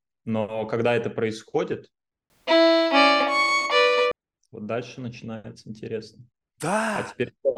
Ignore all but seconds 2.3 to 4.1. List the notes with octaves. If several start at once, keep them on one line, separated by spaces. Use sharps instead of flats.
E4
C#4 D5
C#6
B4 D5